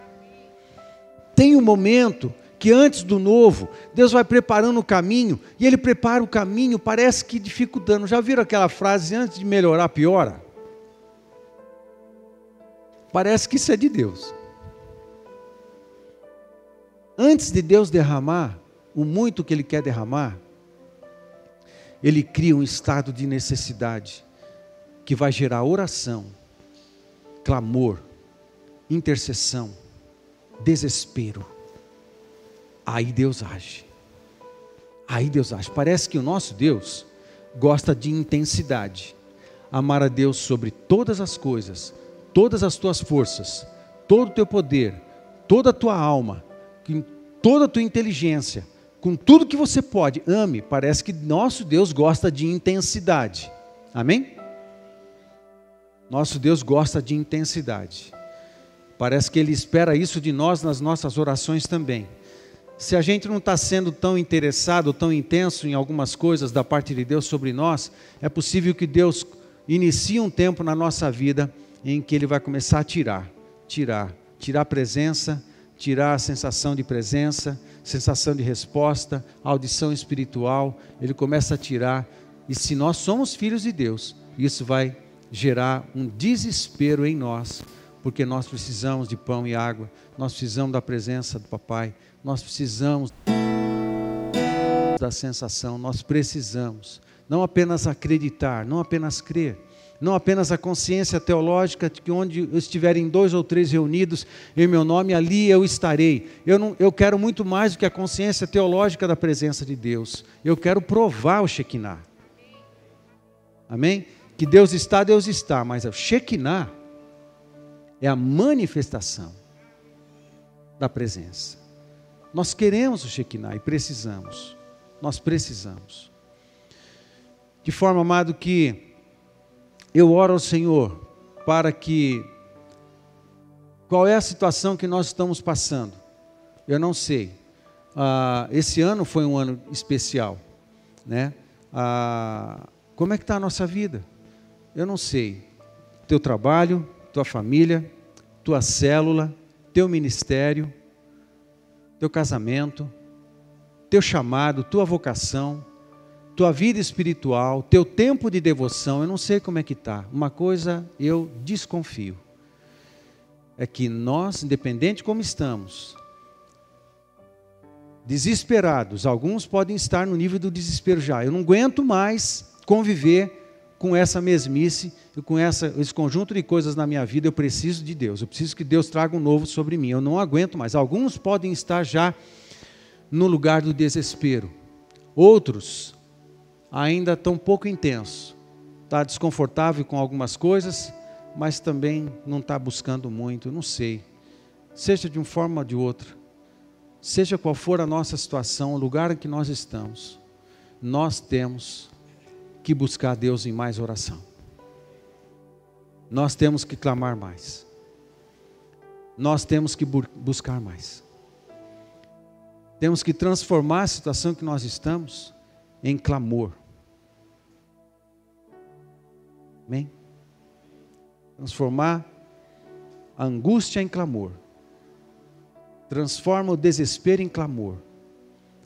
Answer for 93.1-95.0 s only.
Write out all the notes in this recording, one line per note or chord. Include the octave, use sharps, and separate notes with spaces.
B2 A3 E4
E2 D3 B3 E4